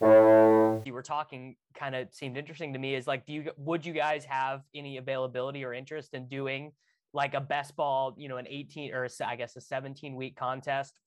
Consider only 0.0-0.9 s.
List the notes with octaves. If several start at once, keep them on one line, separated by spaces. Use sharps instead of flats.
A2